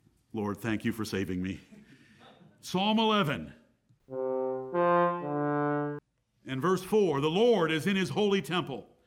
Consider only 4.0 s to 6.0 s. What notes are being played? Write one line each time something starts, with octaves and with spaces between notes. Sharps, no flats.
C3
F3
D3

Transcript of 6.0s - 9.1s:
and verse 4 The Lord is in his holy temple.